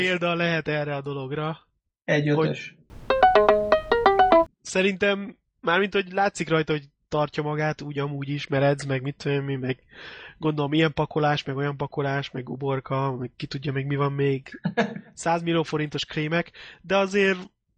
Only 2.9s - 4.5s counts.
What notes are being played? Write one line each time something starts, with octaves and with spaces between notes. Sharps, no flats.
C5
F#5
G#3
G#3
D#5
A#4
G4
F#5
E4